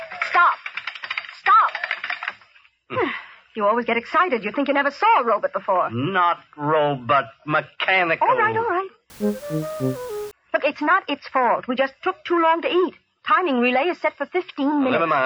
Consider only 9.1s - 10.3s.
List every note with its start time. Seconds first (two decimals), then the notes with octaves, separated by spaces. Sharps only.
9.21 G#3 C5
9.33 C5
9.41 D5
9.51 D#3
9.61 D#5
9.80 C3 D5
9.95 B4
10.10 G#4